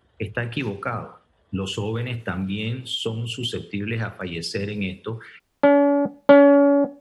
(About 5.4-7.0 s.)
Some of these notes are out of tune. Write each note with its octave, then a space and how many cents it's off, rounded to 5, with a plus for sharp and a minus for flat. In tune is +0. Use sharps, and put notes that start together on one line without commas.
C#4 +45
C#4 +35